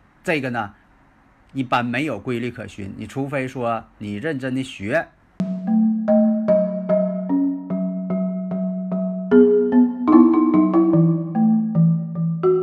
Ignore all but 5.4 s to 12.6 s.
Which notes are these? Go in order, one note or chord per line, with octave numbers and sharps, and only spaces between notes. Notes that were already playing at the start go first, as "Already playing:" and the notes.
Already playing: F#3
A3
A3 D#5
F#3 D#5
F#3 D#5
C#4
F#3
F#3
F#3
F#3
B3 G#4
B3
D#4
B3 E4
D#4
F#3 D#4
E4
E3
A3
E3
E3
F#4